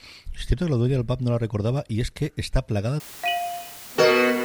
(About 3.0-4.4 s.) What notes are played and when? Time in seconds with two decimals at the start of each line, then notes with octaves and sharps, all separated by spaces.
3.24 F5 D#7 F#7
3.98 B2 B3 F#4 A#4 B4 D#5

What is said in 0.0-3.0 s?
Es cierto que la dueña del bar no la recordaba y es que está plagada